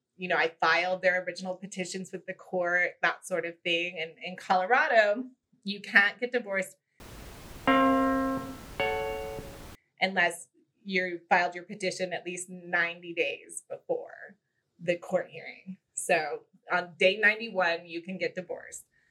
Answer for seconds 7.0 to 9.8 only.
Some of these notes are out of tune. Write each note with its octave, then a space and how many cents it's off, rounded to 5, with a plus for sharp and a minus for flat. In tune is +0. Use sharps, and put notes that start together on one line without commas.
C4 +30 A#4 +0 F5 +0
A4 +0 C#5 +0 F#5 +0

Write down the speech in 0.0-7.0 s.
you know, I filed their original petitions with the court, that sort of thing. And in Colorado, you can't get divorced